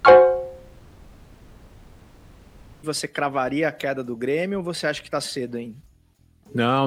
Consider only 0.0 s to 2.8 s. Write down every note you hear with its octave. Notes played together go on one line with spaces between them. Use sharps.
F#4 C5 F#5 G#5 C#6 F6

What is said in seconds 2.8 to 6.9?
você cravaria a queda do Grêmio ou você acha que tá cedo ainda? Não,